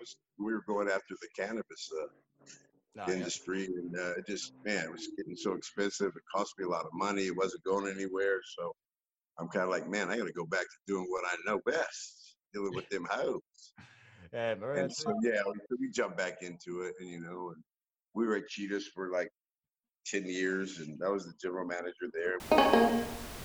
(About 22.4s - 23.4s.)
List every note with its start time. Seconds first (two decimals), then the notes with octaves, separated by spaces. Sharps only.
22.51 D#4
22.58 C#4
22.73 A#3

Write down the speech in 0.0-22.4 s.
Was we were going after the cannabis uh, Yeah. industry, and uh, it just man, it was getting so expensive. It cost me a lot of money. It wasn't going anywhere. So I'm kind of like, man, I got to go back to doing what I know best, dealing with them hoes. Yeah, And so yeah, we, we jumped back into it, and you know, and we were at Cheetahs for like ten years, and I was the general manager there.